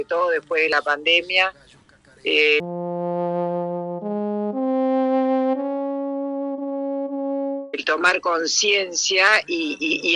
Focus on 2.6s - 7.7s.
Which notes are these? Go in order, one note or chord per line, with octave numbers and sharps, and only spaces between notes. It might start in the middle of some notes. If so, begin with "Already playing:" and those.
Already playing: F3
G#3
C4
C#4
C#4
C#4